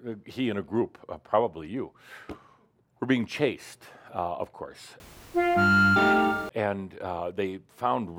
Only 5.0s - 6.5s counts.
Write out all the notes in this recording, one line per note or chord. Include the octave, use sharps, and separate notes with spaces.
F4
G2 F6
A3 D#4 G4